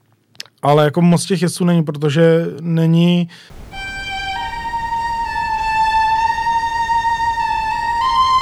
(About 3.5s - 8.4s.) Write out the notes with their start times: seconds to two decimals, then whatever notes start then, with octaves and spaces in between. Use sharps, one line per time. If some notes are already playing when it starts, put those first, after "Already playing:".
3.74 G5
4.36 A#5
4.96 A#5
5.27 A5
5.57 A5
6.18 A#5
7.40 A5
7.71 A#5
8.01 C6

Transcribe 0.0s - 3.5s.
Ale jako moc těch jezdců není, protože není